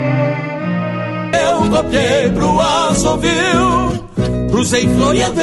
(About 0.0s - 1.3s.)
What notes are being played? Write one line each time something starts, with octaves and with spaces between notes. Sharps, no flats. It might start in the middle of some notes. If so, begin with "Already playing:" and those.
Already playing: C3 D#3 D4
A#2 F3 D#4